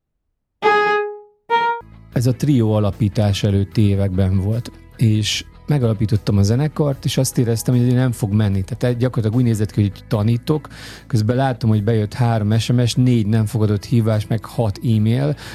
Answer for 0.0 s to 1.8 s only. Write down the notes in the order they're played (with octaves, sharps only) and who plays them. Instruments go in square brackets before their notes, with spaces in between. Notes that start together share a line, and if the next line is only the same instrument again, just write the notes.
[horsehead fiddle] G#4
A#4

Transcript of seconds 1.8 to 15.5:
ez a trió alapítás előtti években volt. És megalapítottam a zenekart, és azt éreztem, hogy nem fog menni. Tehát gyakorlatilag úgy nézett ki, hogy tanítok, közben látom, hogy bejött három SMS, négy nem fogadott hívás, meg hat e-mail,